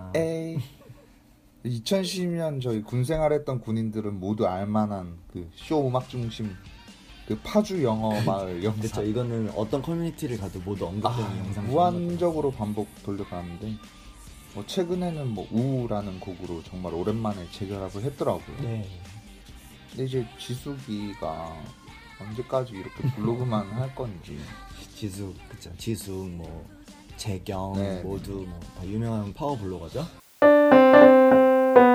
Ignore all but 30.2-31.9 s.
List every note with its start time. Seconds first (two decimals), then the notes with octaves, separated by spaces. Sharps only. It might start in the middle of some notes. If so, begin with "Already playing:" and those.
30.42 D4
30.72 C4
30.93 D4
31.01 C4
31.31 C4
31.76 B3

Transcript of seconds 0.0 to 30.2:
아. A. 2012년 저희 군 생활했던 군인들은 모두 알만한 그 쇼 음악 중심 그 파주 영어 마을 영상 그렇죠. 이거는 어떤 커뮤니티를 가도 모두 언급되는 아, 영상. 무한적으로 반복 돌려가는데 뭐 최근에는 뭐 Whoo라는 곡으로 정말 오랜만에 재결합을 했더라고요. 네. 근데 이제 지숙이가 언제까지 이렇게 블로그만 할 건지. 지숙, 그쵸. 지숙, 뭐, 재경, 네. 모두 뭐, 다 유명한 파워 블로거죠?